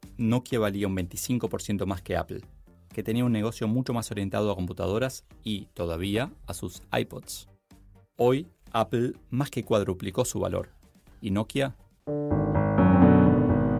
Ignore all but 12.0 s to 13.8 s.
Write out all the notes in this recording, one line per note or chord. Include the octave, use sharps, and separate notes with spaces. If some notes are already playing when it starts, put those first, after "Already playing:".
D3
G#1
G#1
F#2
C4
B2 D3 B3
G#1
G#1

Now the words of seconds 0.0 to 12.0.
Nokia valía un 25% más que Apple, que tenía un negocio mucho más orientado a computadoras y, todavía, a sus iPods. Hoy, Apple más que cuadruplicó su valor y Nokia